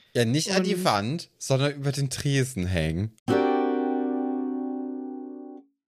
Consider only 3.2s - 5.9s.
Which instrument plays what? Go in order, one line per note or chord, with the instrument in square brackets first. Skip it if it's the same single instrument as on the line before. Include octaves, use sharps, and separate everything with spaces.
[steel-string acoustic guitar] C4 D4 F#4 G4 A#4 D5